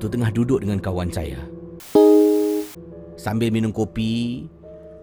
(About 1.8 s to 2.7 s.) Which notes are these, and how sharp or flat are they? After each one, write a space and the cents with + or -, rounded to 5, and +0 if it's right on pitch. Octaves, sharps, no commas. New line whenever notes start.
D#4 +0 G#4 +0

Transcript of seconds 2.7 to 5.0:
Sambil minum kopi